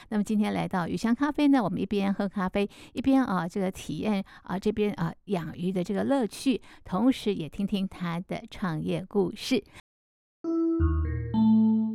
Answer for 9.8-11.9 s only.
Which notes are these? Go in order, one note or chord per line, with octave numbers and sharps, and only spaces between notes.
E4
D#2
A#2
A3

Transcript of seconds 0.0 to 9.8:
那么今天来到鱼香咖啡呢，我们一边喝咖啡，一边啊这个体验啊这边啊养鱼的这个乐趣，同时也听听他的创业故事。